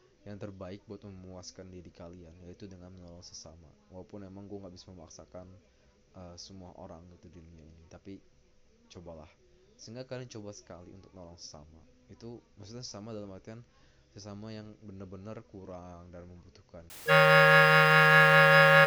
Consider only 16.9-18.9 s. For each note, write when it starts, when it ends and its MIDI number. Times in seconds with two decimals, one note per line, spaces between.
17.08 18.84 51
17.08 18.84 73
17.08 18.84 92